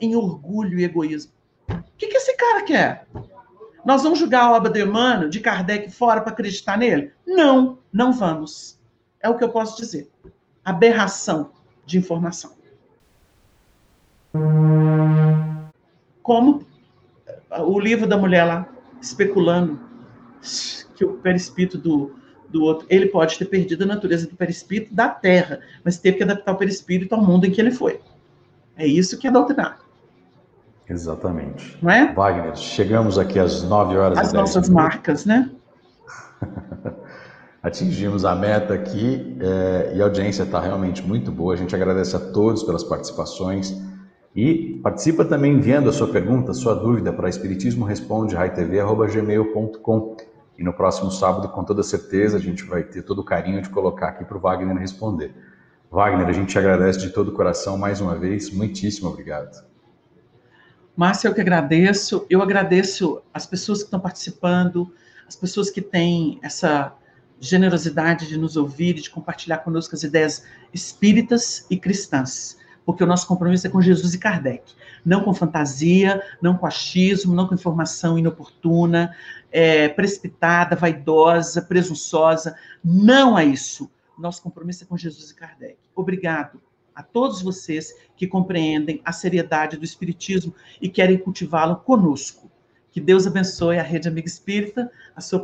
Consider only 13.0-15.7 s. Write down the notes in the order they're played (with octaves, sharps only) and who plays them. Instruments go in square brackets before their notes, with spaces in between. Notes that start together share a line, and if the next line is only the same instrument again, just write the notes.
[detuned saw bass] D#3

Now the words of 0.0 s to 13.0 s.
em orgulho e egoísmo. O que, que esse cara quer? Nós vamos julgar a obra de Emmanuel, de Kardec, fora para acreditar nele? Não, não vamos. É o que eu posso dizer. Aberração de informação.